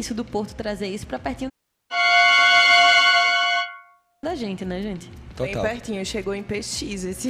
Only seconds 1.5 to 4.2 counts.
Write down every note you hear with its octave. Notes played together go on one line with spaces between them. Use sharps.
F5 C#6 F#6